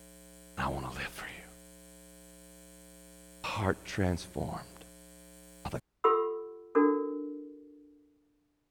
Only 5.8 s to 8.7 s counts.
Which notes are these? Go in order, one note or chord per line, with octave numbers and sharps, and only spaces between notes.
F4 G4 A4 F#5 B5 E6
D4 E4 F#4 A4 A#4